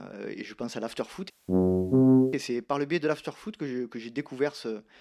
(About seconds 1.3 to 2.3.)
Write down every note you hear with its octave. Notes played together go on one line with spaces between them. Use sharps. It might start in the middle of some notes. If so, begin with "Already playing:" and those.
F#2
C3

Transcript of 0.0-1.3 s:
et je pense à l'afterfoot.